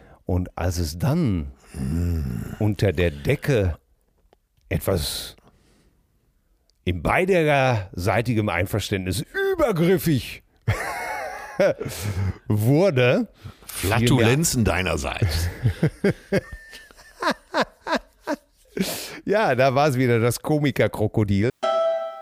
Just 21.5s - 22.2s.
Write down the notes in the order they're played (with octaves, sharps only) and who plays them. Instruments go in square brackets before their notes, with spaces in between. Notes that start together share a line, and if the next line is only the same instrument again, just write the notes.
[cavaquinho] E5 G5